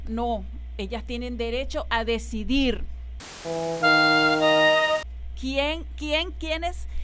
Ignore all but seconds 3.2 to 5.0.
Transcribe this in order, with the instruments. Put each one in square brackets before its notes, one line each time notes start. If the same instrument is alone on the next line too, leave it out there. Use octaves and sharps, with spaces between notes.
[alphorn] E3
[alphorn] D#3 [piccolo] F5
[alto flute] D#5 [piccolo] A#5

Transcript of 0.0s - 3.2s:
No, ellas tienen derecho a decidir